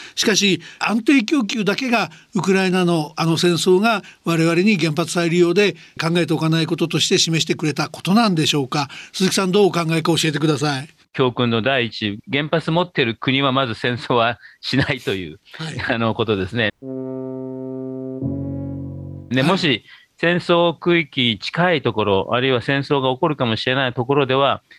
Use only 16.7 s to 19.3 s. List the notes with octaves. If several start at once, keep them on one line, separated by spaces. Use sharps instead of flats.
C3
F#1 C#3 C#4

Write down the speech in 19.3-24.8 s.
でもし、戦争区域近いところ、あるいは戦争が起こるかもしれないところでは、